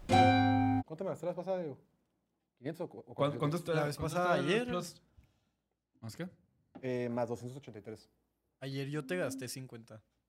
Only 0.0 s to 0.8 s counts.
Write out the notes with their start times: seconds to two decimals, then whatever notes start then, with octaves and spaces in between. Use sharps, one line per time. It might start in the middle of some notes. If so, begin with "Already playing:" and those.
0.09 G#2 C4 F4 B4 F#5 G5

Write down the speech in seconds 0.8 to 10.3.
¿Cuánto me gasté la vez pasada, Diego? ¿500 o, o ¿Cuánto, 400? cuánto está? La vez pasada, ayer. plus? ¿Más qué? Eh, más 283. Ayer yo te gasté 50.